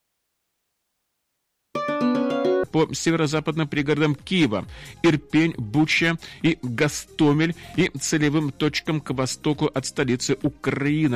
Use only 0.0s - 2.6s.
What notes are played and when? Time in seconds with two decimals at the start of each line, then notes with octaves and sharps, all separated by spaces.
1.75 D5
1.88 D4
2.01 B3
2.15 C#4
2.30 F5
2.45 F#4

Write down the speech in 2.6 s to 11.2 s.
по северо-западным пригородам Киева, Ирпень, Буча и Гастомель и целевым точкам к востоку от столицы Украины.